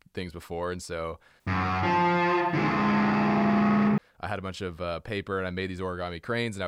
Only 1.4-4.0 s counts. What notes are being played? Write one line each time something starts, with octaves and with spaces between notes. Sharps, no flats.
F#2
F3
D3 G#3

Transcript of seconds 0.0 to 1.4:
things before, and so